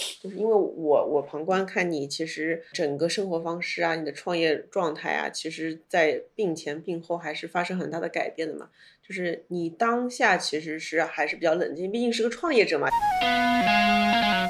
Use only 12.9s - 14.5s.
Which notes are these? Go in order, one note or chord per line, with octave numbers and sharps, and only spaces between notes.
A#5
G#5
F#5
B3 F5
F#3
G#3
A#3
G#3
F#3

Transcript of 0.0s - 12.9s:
就是因为我我旁观看你，其实整个生活方式啊，你的创业状态啊，其实在病前病后还是发生很大的改变的嘛。就是你当下其实是还是比较冷静，毕竟是个创业者嘛。